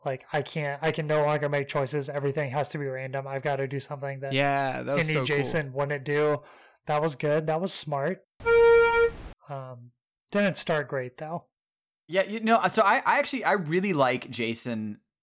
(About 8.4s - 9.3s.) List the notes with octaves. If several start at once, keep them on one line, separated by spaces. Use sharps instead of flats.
A#4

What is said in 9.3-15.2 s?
Um, didn't start great though. Yeah, you know, so I, I actually I really like Jason